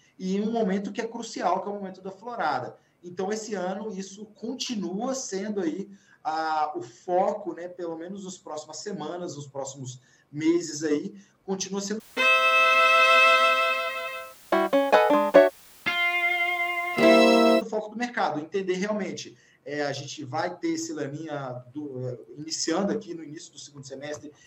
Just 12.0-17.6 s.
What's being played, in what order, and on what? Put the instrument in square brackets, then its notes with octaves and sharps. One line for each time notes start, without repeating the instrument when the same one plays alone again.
[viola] C5 E5
[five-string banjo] G3 E4 F#4
C#4
A4 B4 D#5 F#5 G#5
G#3 D4
D4 F#4 C#5 E5
[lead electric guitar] F4
[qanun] G3 E4 [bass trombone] A#3 [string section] C5 E5 E6